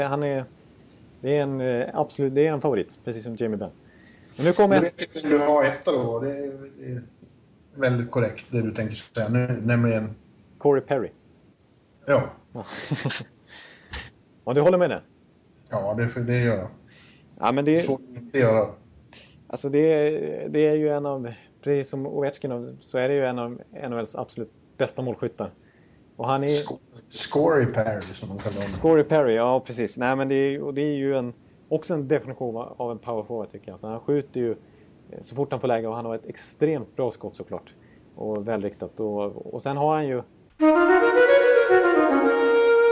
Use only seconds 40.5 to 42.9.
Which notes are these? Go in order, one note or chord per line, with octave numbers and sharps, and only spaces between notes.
D#4
F4
F#4
A#4
B4
C#5
B4
A#4
F#4
F4
D#4
C#4
A#4